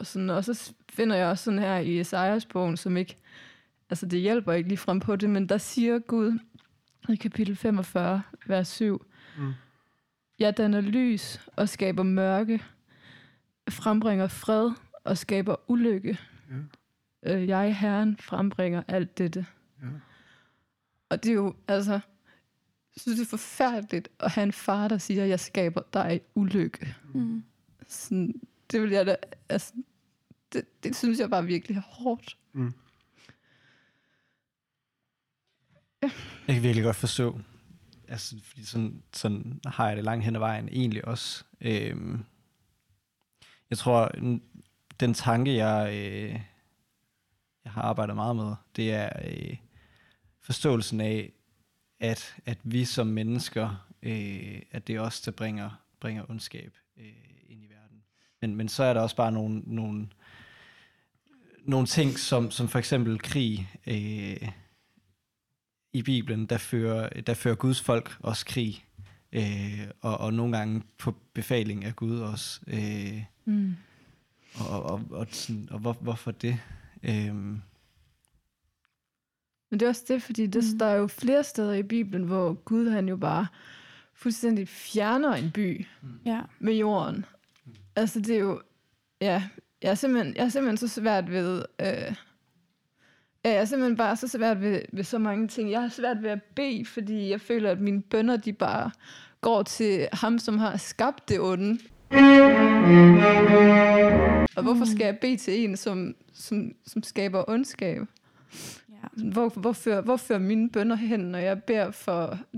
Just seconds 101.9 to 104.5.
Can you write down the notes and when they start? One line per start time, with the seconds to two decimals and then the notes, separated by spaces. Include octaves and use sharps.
102.14 C#4
102.50 A3
102.83 F3
103.17 G#3
103.47 G#3
104.14 D#2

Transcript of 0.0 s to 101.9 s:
Og, sådan, og så finder jeg også sådan her i Esajas bogen, som ikke, altså det hjælper ikke lige frem på det, men der siger Gud, i kapitel 45, vers 7. Mm. Jeg danner lys og skaber mørke, frembringer fred og skaber ulykke. Ja. Øh, Jeg, Herren, frembringer alt dette. Ja. Og det er jo, altså, jeg synes, det er forfærdeligt at have en far, der siger, jeg skaber dig ulykke. Mm. Sådan, det vil jeg da, altså, det, det synes jeg bare virkelig er hårdt. Mm. Jeg kan virkelig godt forstå, altså, fordi sådan, sådan har jeg det langt hen ad vejen egentlig også. Øhm, jeg tror, den tanke, jeg, øh, jeg har arbejdet meget med, det er øh, forståelsen af, at, at vi som mennesker, øh, at det er os, der bringer, bringer ondskab øh. Men, men så er der også bare nogle, nogle, nogle ting, som, som for eksempel krig, øh, i Bibelen, der fører, der fører Guds folk også krig. Øh, og, og nogle gange på befaling af Gud også. Øh, Mm. og og, og, og, sådan, og hvor, hvorfor det? Øh, Men det er også det, fordi det, Mm. der er jo flere steder i Bibelen, hvor Gud han jo bare fuldstændig fjerner en by Ja. med jorden. Altså det er jo, ja, jeg er simpelthen, jeg er simpelthen så svært ved, øh, ja, jeg er simpelthen bare så svært ved, ved så mange ting. Jeg har svært ved at bede, fordi jeg føler, at mine bønder, de bare går til ham, som har skabt det onde.